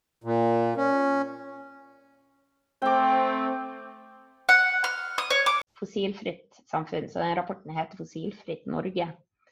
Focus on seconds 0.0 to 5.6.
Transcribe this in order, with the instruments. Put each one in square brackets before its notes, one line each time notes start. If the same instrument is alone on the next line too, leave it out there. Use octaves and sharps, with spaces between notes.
[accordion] A#2
C#4
[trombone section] A3 C4 [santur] G5 D6
[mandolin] F#5
F6
D#6
C#5
D6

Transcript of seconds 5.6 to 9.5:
Fossilfritt samfunn. Så den rapporten heter 'Fossilfritt Norge'.